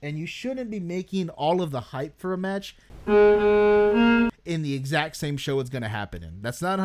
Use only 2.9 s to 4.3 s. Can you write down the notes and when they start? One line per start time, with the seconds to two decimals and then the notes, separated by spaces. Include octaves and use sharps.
3.07 G#3
3.37 G#3
3.93 A#3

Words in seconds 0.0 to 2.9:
and you shouldn't be making all of the hype for a match